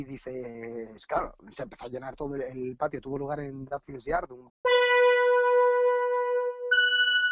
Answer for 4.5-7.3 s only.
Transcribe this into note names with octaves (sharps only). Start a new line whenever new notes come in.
B4
F#6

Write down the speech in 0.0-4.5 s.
dices, claro, se empezó a llenar todo el, patio. Tuvo lugar en Dudfields Yard, un